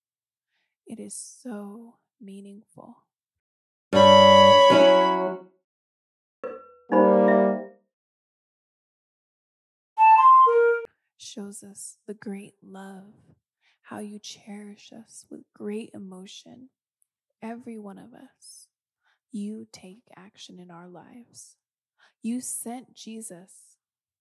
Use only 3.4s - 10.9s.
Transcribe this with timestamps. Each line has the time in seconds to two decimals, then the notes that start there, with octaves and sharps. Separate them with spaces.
3.93 G2 C#5 B5
4.70 F#3 C#4 E4
6.44 B4
6.92 G3 A#3 D#4 C5 B5
7.28 E5
9.98 A5
10.18 C6
10.46 A#4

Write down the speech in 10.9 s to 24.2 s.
shows us the great love, how you cherish us with great emotion. Every one of us, you take action in our lives. You sent Jesus